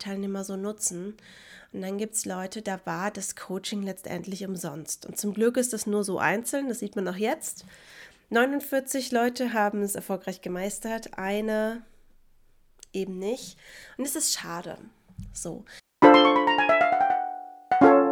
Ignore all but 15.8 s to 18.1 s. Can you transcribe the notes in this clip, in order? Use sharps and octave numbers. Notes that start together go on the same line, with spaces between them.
D4 F4 A4 C5 B5
C6
C#6
B5
A#5
G#5
E5
F5
F#5
G5
F#5
F#5
C#4 F4 A4 C#5 F5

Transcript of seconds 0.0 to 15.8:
Teilnehmer so nutzen. Und dann gibt es Leute, da war das Coaching letztendlich umsonst. Und zum Glück ist das nur so einzeln, das sieht man auch jetzt. 49 Leute haben es erfolgreich gemeistert, eine eben nicht. Und es ist schade. So,